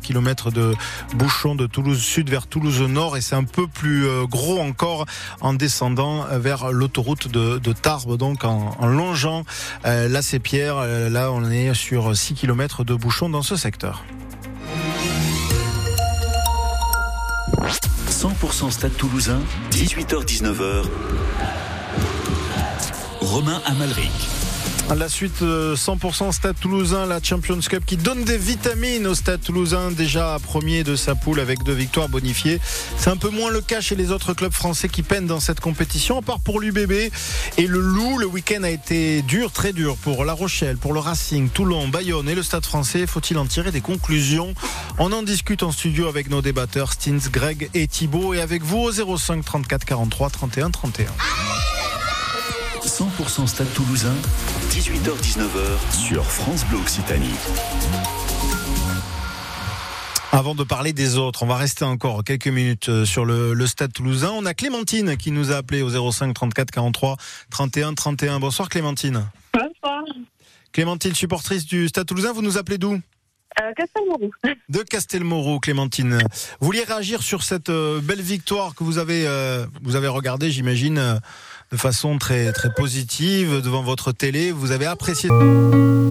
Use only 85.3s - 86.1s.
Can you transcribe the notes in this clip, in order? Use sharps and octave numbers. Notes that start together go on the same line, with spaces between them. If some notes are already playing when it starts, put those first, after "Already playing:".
Already playing: A#2 D6
C#4
C#4